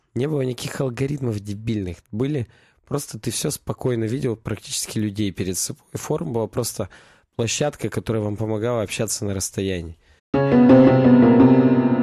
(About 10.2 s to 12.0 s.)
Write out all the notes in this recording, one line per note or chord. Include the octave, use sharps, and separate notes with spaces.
C#3 C#4
B2 B3
C3 C4
C3 C4
B2 B3
A#2 A#3
C3 C4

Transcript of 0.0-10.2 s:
Не было никаких алгоритмов дебильных. Были Просто ты все спокойно видел, практически людей перед собой. Форум была просто площадка, которая вам помогала общаться на расстоянии.